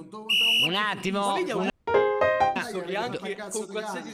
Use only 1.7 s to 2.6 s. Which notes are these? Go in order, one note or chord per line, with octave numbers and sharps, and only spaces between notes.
A#4
G#4 C5
C5 D#5
G5